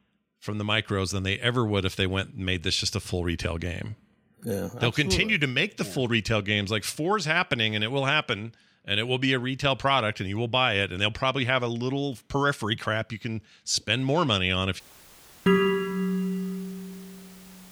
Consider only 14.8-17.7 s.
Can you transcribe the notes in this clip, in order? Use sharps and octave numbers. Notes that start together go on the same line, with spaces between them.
F#3 G4 D#6 G#6 B6 F7